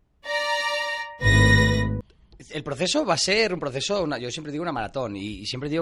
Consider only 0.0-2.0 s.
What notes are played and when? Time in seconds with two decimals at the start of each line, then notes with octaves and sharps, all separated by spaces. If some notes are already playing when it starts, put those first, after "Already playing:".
0.25 D5 A#5
1.22 G#1 A2 B4 A#6